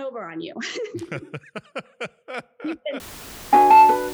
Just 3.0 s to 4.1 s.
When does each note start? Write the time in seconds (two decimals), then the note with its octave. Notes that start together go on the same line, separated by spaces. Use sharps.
3.52 D4 F#4 B4 G#5
3.70 A5
3.89 B4